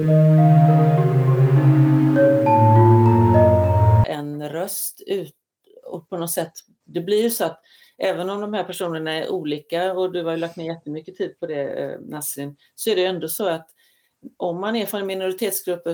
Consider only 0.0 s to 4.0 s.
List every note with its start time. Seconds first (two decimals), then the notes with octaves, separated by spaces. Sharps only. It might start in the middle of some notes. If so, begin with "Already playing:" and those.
Already playing: D#3 A#4
0.08 D#5
0.38 C#3 F5
0.67 C#3 A#4
0.97 C3 F#4
1.27 C#3 F#4
1.56 C3 D#4
1.86 D#4
2.16 A#2 C#5
2.46 A2 A5
2.76 F4
3.05 F#2 A#5
3.34 F#2 D#5
3.64 A2 A#5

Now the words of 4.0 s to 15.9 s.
en röst ut och på något sätt, det blir ju så att även om de här personerna är olika och du har lagt ner jättemycket tid på det eh, Nasrin, så är det ändå så att om man är från minoritetsgrupper